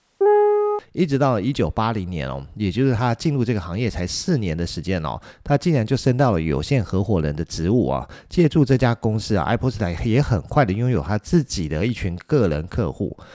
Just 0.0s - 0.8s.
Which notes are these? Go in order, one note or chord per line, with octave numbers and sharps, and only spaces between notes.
G4
G#4